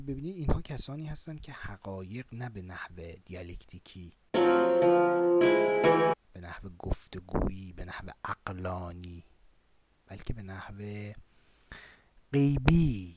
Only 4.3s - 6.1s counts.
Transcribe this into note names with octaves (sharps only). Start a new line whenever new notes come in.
F3 F#3 C4
F3
G#3 E4
E3 F#4 G4 G#5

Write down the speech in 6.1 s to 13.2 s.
به نحو گفتگویی به نحو عقلانی بلکه به نحو غیبی